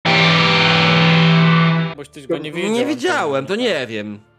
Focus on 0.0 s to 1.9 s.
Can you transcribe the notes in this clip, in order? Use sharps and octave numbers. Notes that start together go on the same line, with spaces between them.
E3 G4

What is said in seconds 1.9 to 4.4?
boś tyś go nie widział. Nie widziałem, to nie wiem.